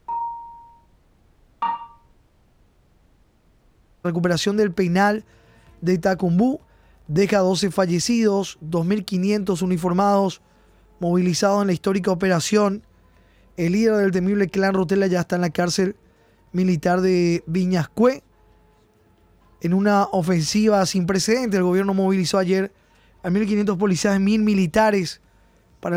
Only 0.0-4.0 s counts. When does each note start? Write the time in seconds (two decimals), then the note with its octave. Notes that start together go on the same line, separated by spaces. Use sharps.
0.08 A#5
1.62 A#5 D6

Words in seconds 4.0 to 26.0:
recuperación del penal de Tacumbú deja 12 fallecidos, 2.500 uniformados movilizados en la histórica operación. El líder del temible clan Rotela ya está en la cárcel militar de Viñascue en una ofensiva sin precedentes. El gobierno movilizó ayer a 1.500 policías y 1.000 militares para